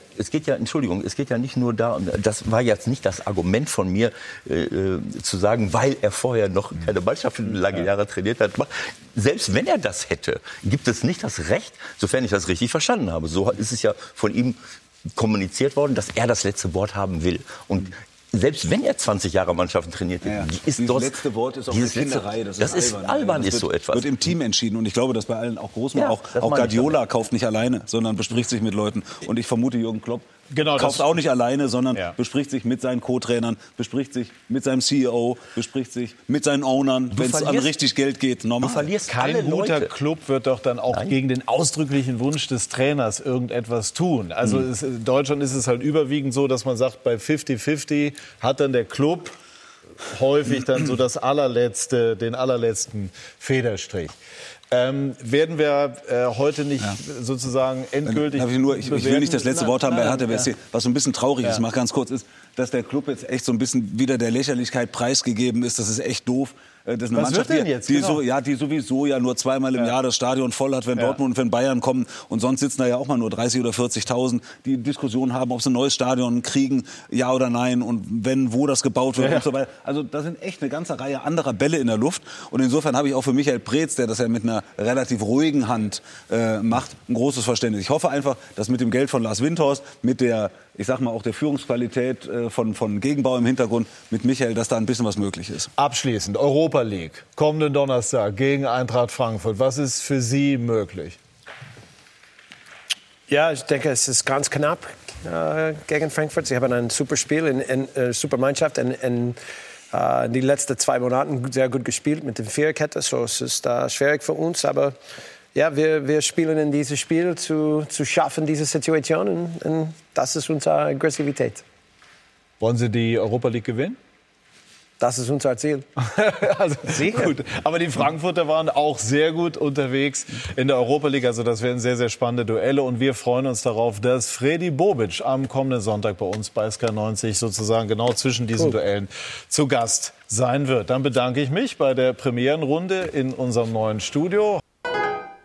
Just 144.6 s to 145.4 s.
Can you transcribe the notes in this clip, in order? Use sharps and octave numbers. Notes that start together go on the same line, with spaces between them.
B4
G#4
G5